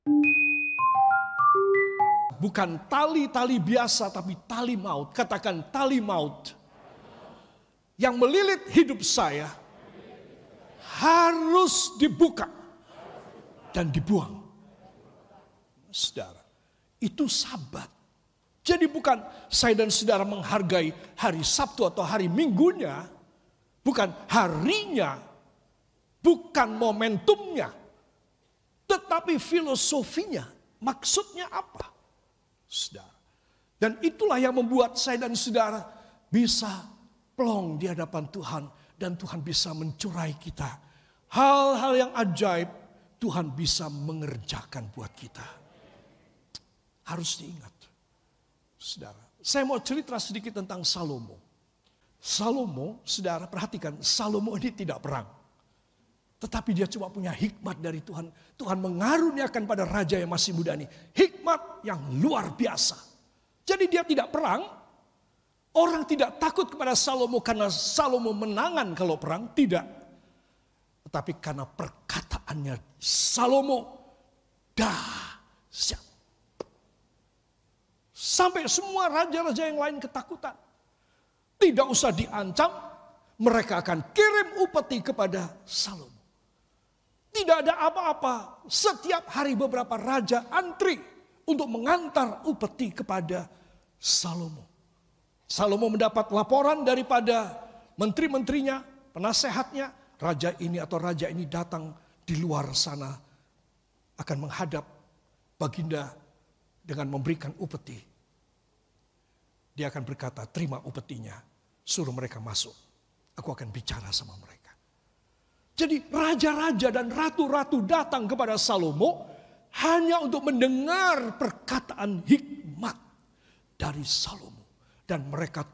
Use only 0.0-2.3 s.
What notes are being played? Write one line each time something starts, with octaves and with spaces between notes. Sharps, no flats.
D4
D#7
C6
G5
F6
D6
G4
B6
G#5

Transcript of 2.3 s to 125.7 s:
bukan tali-tali biasa tapi tali maut. Katakan tali maut. Yang melilit hidup saya harus dibuka dan dibuang. Saudara, itu sabat. Jadi bukan saya dan saudara menghargai hari Sabtu atau hari Minggunya. Bukan harinya. Bukan momentumnya. Tetapi filosofinya Maksudnya apa? Saudara. Dan itulah yang membuat saya dan saudara bisa plong di hadapan Tuhan. Dan Tuhan bisa mencurai kita. Hal-hal yang ajaib Tuhan bisa mengerjakan buat kita. Harus diingat. Saudara. Saya mau cerita sedikit tentang Salomo. Salomo, saudara perhatikan, Salomo ini tidak perang. Tetapi dia cuma punya hikmat dari Tuhan. Tuhan mengaruniakan pada raja yang masih muda ini. Hikmat yang luar biasa. Jadi dia tidak perang. Orang tidak takut kepada Salomo karena Salomo menangan kalau perang. Tidak. Tetapi karena perkataannya Salomo dahsyat. Sampai semua raja-raja yang lain ketakutan. Tidak usah diancam, mereka akan kirim upeti kepada Salomo. Tidak ada apa-apa. Setiap hari beberapa raja antri untuk mengantar upeti kepada Salomo. Salomo mendapat laporan daripada menteri-menterinya, penasehatnya. Raja ini atau raja ini datang di luar sana akan menghadap baginda dengan memberikan upeti. Dia akan berkata, terima upetinya, suruh mereka masuk. Aku akan bicara sama mereka. Jadi raja-raja dan ratu-ratu datang kepada Salomo hanya untuk mendengar perkataan hikmat dari Salomo. Dan mereka